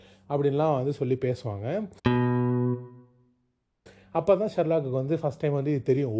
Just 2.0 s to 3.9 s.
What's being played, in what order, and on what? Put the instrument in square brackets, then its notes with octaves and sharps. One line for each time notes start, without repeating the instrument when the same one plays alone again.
[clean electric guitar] B2